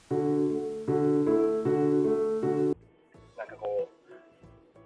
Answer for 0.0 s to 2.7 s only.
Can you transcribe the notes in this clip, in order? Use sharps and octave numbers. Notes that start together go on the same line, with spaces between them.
D3 F#4
A3
D3 F#4
A3 E4
D3 F#4
A3
D3 F#4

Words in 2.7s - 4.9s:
なんかこう、